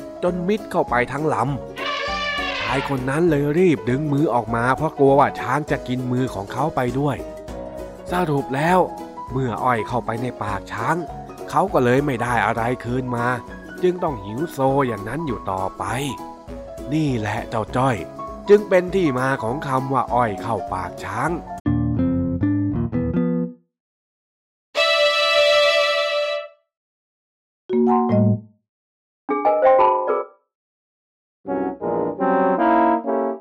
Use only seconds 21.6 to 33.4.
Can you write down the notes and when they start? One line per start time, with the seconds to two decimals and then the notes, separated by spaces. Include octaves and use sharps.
21.66 D#2 A#2 D4
21.95 F#1 F2 C4
22.41 G#2 D4
22.71 A#1 D#2 A#2
22.92 D#1 E2 B3
23.14 F3 B3
24.74 D5 E5
27.70 A#3 F#4
27.87 F#5 G#5 A#5 C6
28.09 A2 G3 A3 D#5
29.29 D4 G#4
29.45 A#4 B4 D#5 G#5
29.62 C5 E5 G5 C6
29.78 F#4 G#4 A5 B5
30.07 G#4 A#4 B4 D5
31.45 C2 G2 F#3 C#4 F#4
31.80 A#1 E2 G#3 D4 A#4
32.18 F#3 G3 C4 C#4
32.56 A#3 C#4 D#4 E4
33.04 A#3 C#4 E4 G4 A4